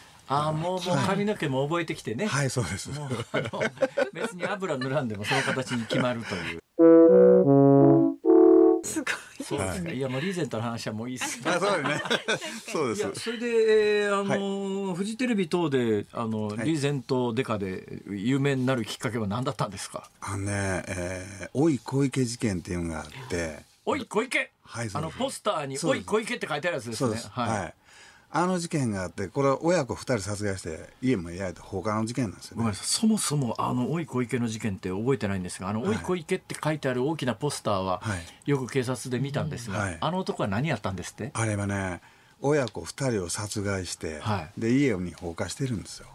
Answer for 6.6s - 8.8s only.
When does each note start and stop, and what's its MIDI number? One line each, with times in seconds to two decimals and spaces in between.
6.79 7.07 64
6.79 7.44 71
7.09 7.41 54
7.45 7.97 49
7.78 8.07 61
7.78 8.07 64
8.26 8.77 64
8.26 8.74 66
8.26 8.74 69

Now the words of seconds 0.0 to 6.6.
ああ、もう、もう髪の毛も覚えてきてね。はい、そうです。別に油塗らんでもその形に決まるという。